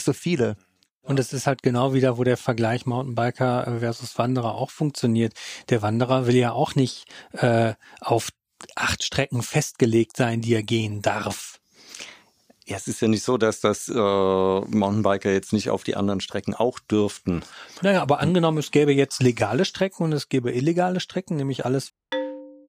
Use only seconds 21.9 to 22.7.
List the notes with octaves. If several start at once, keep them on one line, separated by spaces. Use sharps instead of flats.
D4 C5